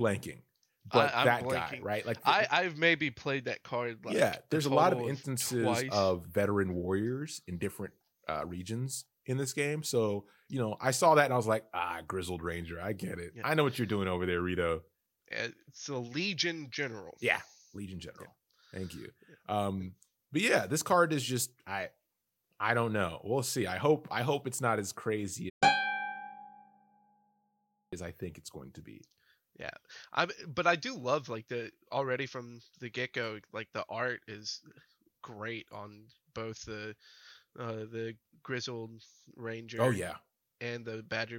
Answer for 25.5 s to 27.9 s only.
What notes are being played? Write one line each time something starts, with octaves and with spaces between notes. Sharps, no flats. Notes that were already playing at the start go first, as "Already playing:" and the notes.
G5 G#5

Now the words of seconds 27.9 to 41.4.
as I think it's going to be. Yeah. I but I do love like the already from the get go like the art is great on both the uh the grizzled ranger Oh yeah, and the badger